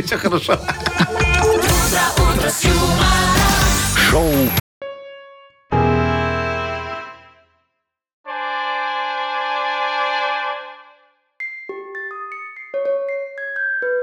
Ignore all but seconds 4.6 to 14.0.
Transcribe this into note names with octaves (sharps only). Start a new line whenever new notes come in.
C#5
E2 B2 C4 C#4 E4 G4 G#4 A#4
D4 C5 D5 G#5
C7
G4
A6
D#6
C#7
C7
C#5
C#5
C7
G#6
G6
B4